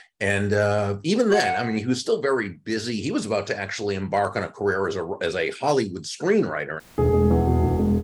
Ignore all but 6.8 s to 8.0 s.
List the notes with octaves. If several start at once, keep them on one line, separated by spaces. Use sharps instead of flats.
E1 G#4
G#3
E2
B2
E1
G#3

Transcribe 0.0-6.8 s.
And uh, even then, I mean, he was still very busy. He was about to actually embark on a career as a as a Hollywood screenwriter